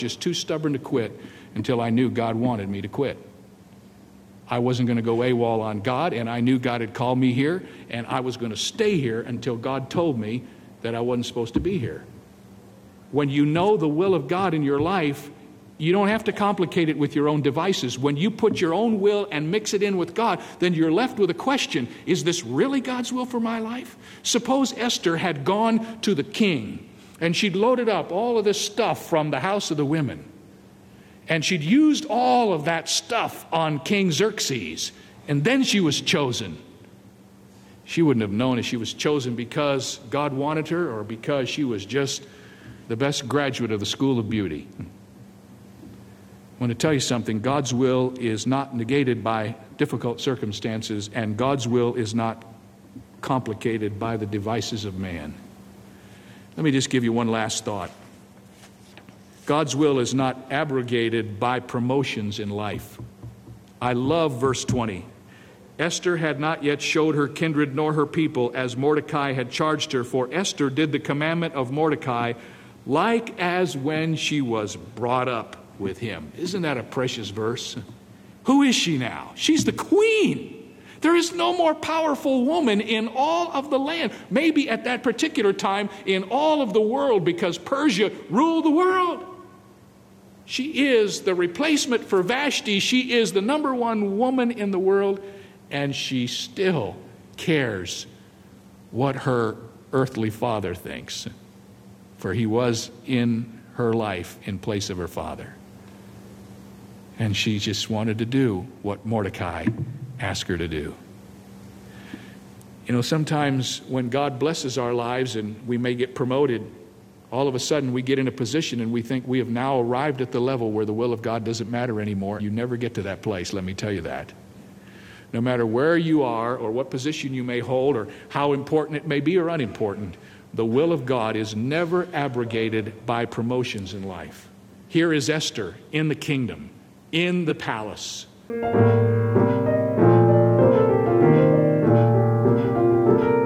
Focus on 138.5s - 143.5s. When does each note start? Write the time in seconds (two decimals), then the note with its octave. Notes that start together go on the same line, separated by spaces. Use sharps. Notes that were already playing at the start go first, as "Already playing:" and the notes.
Already playing: A#3
138.63 F5
138.73 A2 G3 A#3
139.35 C3 G3 A#3
139.66 D#5
139.97 A#2 F3 A3
140.28 D5
140.59 C3 G3 A#3 C5
140.75 A4
140.89 G4
141.06 F4
141.20 C3 D#3 A#3 G4
141.36 C5
141.52 D5
141.83 A#2 A3
142.14 G4
142.45 C3 G3 A#3
142.64 G4
142.75 F4
142.91 G4
143.06 C3 G3 A#3 A4
143.22 A#4